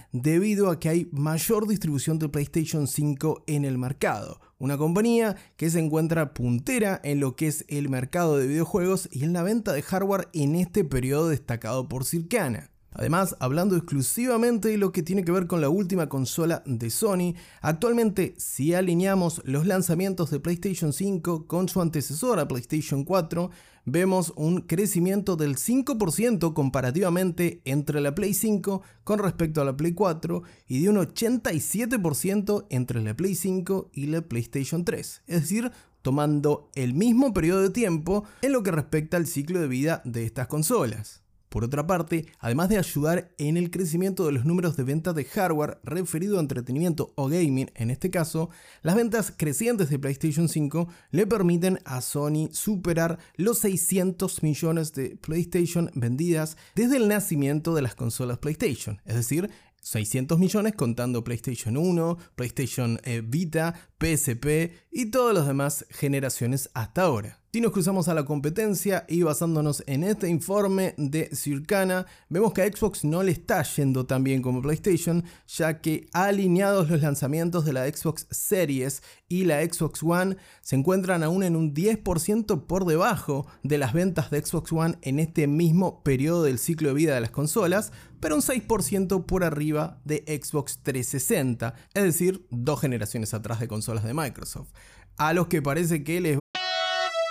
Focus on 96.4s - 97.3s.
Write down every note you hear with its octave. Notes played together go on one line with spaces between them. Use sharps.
F#4 E5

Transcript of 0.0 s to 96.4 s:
debido a que hay mayor distribución de PlayStation 5 en el mercado, una compañía que se encuentra puntera en lo que es el mercado de videojuegos y en la venta de hardware en este periodo destacado por Circana. Además, hablando exclusivamente de lo que tiene que ver con la última consola de Sony, actualmente si alineamos los lanzamientos de PlayStation 5 con su antecesora PlayStation 4, vemos un crecimiento del 5% comparativamente entre la Play 5 con respecto a la Play 4 y de un 87% entre la Play 5 y la PlayStation 3. Es decir, tomando el mismo periodo de tiempo en lo que respecta al ciclo de vida de estas consolas. Por otra parte, además de ayudar en el crecimiento de los números de ventas de hardware referido a entretenimiento o gaming en este caso, las ventas crecientes de PlayStation 5 le permiten a Sony superar los 600 millones de PlayStation vendidas desde el nacimiento de las consolas PlayStation, es decir, 600 millones contando PlayStation 1, PlayStation eh, Vita, PSP y todas las demás generaciones hasta ahora. Si nos cruzamos a la competencia y basándonos en este informe de Circana, vemos que a Xbox no le está yendo tan bien como PlayStation, ya que alineados los lanzamientos de la Xbox Series y la Xbox One se encuentran aún en un 10% por debajo de las ventas de Xbox One en este mismo periodo del ciclo de vida de las consolas, pero un 6% por arriba de Xbox 360, es decir, dos generaciones atrás de consolas de Microsoft a los que parece que les